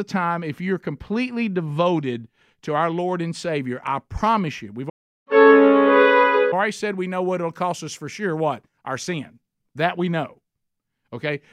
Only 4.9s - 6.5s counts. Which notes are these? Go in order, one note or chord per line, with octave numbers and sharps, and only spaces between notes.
G#3 C#4 A4 C#5
G#4 B4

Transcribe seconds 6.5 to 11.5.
already said we know what it'll cost us for sure. What? Our sin. That we know. Okay.